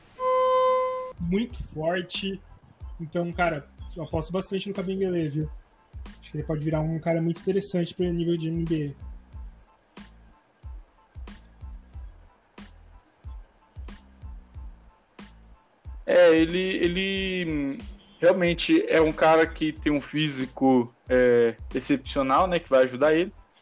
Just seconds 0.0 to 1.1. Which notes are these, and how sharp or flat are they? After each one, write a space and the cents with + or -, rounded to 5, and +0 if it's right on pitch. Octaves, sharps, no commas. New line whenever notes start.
C5 -35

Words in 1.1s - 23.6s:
muito forte. Então, cara, eu aposto bastante no Kabengele, viu? Acho que ele pode virar um cara muito interessante para o nível de NBA. É, ele, ele realmente é um cara que tem um físico é, excepcional, né? Que vai ajudar ele.